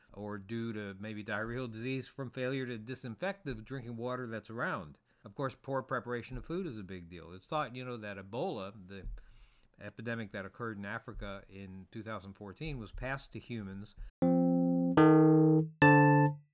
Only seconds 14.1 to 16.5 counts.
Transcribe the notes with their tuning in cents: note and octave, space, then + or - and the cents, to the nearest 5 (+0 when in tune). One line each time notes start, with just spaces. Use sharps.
F3 +0 C4 +0
D#3 +20 A4 +0
D3 -15 C5 +0 A5 +0